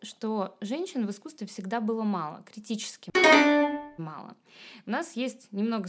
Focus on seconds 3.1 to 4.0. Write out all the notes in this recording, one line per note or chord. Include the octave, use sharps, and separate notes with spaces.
F#4
D#4
D4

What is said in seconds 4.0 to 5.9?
мало. У нас есть немного